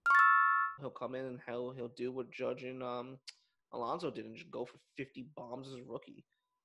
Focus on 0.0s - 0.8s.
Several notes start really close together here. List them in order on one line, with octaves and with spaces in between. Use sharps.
F6 C#6 A6 E6